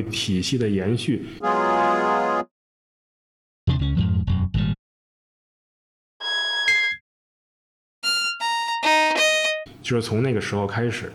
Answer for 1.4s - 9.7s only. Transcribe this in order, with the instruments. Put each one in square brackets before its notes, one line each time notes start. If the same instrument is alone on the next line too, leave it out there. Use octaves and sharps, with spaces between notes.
[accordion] F#3 G#3 B3 F4 G#4
[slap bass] E2 C3 D4
C#2 C#4
F2 G#2 F3
E1 F#2
G#1 A#2 G3
[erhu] G#6
[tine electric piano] C7
[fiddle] F6
A#5
D#4
D#5